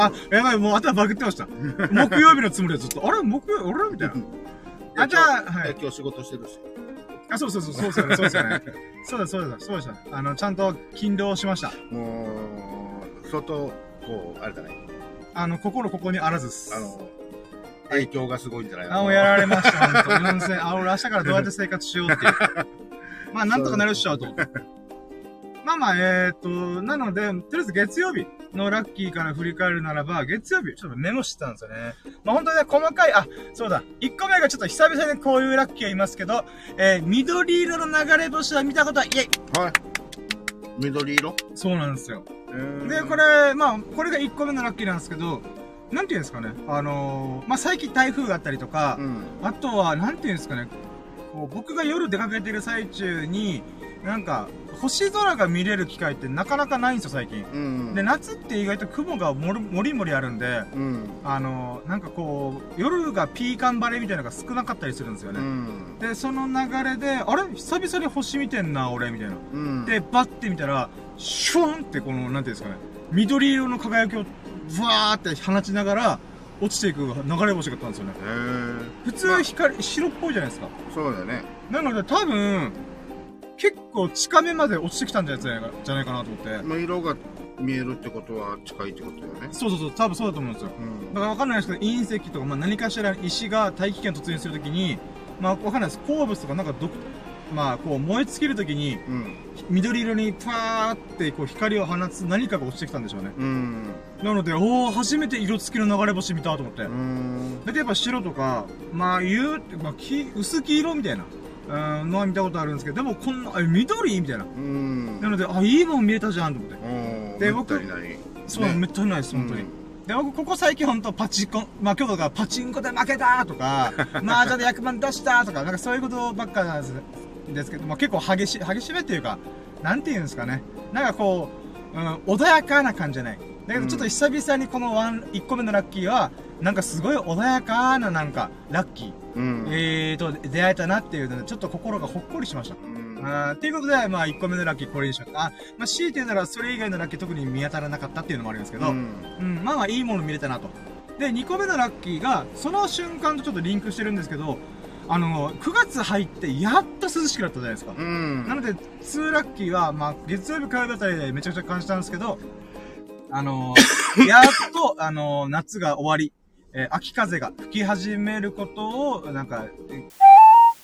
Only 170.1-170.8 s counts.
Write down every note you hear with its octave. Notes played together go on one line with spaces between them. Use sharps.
G5
A5
A#5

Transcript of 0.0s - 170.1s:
あ、やばい、もう頭バグってました。木曜日のつもりでずっと、あれ木曜、あれ？みたいな。あ、じゃあ、はいえ。今日仕事してるし。あ、そうそうそう、そうですよね、そうですよね。そうだ、そうだ、そうでした。あの、ちゃんと勤労しました。もう、相当、こう、あれだね。あの、心ここにあらずっす。あの、影響がすごいんじゃないあ、もうやられました、ほんと。4000あ、俺明日からどうやって生活しようっていう。まあ、なんとかなるっしょ、と。まあまあ、えーっと、なので、とりあえず月曜日のラッキーから振り返るならば、月曜日、ちょっとメモしてたんですよね。まあ本当にね、細かい、あ、そうだ。1個目がちょっと久々にこういうラッキーがいますけど、えー、緑色の流れ星は見たことは、イェイはい。緑色？そうなんですよ。で、これ、れ、まあ、これが1個目のラッキーなんですけど、なんていうんですかね。あのー、まあ最近台風があったりとか、うん。あとは、なんていうんですかね。こう僕が夜出かけてる最中に、なんか、星空が見れる機会ってなかなかないんですよ、最近。うん。で、夏って意外と雲がもりもりもりあるんで、うん。あの、なんかこう、夜がピーカン晴れみたいなのが少なかったりするんですようね。ん。で、その流れで、あれ？久々に星見てんな、俺、みたいな。うん。で、バッて見たら、シュワンってこの、なんていうんですかね、緑色の輝きを、ブワーって放ちながら、落ちていく流れ星があったんですよね。普通光、白っぽいじゃないですか。そうだよね。なので多分、結構近めまで落ちてきたんじゃないかじゃないかなと思って。まあ、色が見えるってことは近いってことだよね。そうそうそう、多分そうだと思うんですよ。うんだからわかんないですけど、隕石とか、まあ、何かしら石が大気圏突入するときに、まあわかんないです。鉱物とかなんかどまあこう燃え尽きるときに、うん。緑色にパーってこう光を放つ何かが落ちてきたんでしょうね。うん。なので、おー、初めて色付きの流れ星見たと思って。うん。だってやっぱ白とか、まあ言うまあ黄、薄黄色みたいな、うん、のは見たことあるんですけど、でもこんな、あ、緑？みたいな。うん。なので、あ、いいもん見えたじゃんと思って。で僕。そう、ねめったにないです、本当に。うんで、僕、ここ最近ほんとパチンコ、まあ今日とかパチンコで負けたとか、麻雀で100万出したとか、なんかそういうことばっかなんです ですけど、まあ結構激しい、激しめっていうか、なんて言うんですかね。なんかこう、うん、穏やかな感じじゃない。だけどちょっと久々にこのワン、1個目のラッキーは、なんかすごい穏やかななんか、ラッキー。うん。えーと、出会えたなっていうので、ちょっと心がほっこりしました。うんあーっていうことで、まあ、1個目のラッキーこれにしました。あ、まあ、強いて言うなら、それ以外のラッキー特に見当たらなかったっていうのもあるんですけど、ううん、ん。まあまあ、いいもの見れたなと。で、2個目のラッキーが、その瞬間とちょっとリンクしてるんですけど、あの、9月入って、やっと涼しくなったじゃないですか。うん。なので、2ラッキーは、まあ、月曜日火曜日あたりでめちゃくちゃ感じたんですけど、あのーやっと、あのー夏が終わり、えー秋風が吹き始めることを、なんか、え